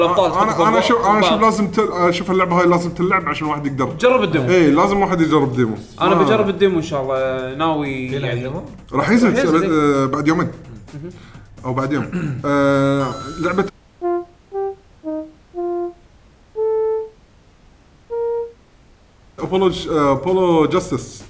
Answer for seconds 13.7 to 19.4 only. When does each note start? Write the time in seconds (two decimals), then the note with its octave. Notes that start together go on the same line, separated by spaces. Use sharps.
14.02 F4
14.53 G4
15.05 D#4
15.56 F4
16.57 A4
18.11 A#4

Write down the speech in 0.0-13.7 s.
الابطال أنا أنا أشوف أنا أشوف. لازم تل... أشوف اللعبة هاي لازم تلعب عشان واحد يقدر. جرب ال demo. اي لازم واحد يجرب demo أنا ما- بجرب ال demo إن شاء الله ناوي يعني؟ راح ينزل ينزل، آه، بعد يومين. أو بعد يوم آه، لعبة